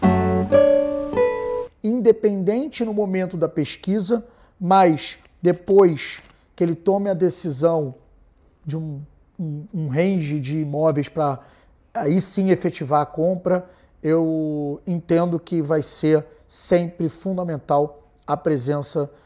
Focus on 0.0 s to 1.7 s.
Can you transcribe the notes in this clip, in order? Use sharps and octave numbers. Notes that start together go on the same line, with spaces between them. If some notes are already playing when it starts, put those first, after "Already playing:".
F#2 F#3 A3 F#4 A4 E5
D4 C#5 D5
A4 B4